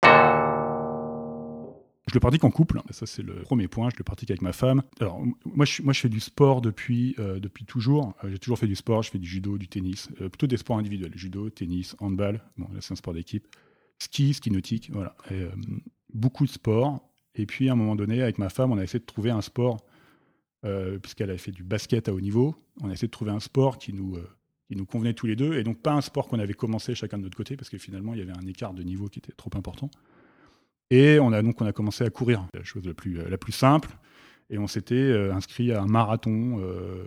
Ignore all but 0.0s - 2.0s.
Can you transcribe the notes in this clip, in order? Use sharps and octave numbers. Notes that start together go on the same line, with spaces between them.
D#2 A#2 D3 F#4 A4